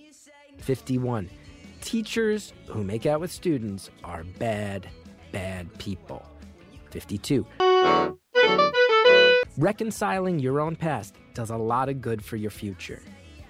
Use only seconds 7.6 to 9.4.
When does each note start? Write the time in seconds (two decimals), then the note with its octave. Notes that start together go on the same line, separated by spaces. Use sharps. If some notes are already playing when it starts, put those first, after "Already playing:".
Already playing: F#4
7.82 E2 D3 F#3
8.36 B4
8.43 E2 D3 F#3 A4
8.59 D5
8.74 B4
8.90 A4
9.04 A2 F#3 B4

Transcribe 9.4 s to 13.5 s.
Reconciling your own past does a lot of good for your future.